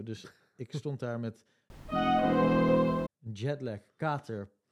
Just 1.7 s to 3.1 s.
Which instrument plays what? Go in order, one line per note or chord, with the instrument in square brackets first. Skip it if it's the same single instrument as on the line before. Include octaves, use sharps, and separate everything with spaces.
[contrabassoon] F1 [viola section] D#5 F#5
[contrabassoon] E1 [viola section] E3 C5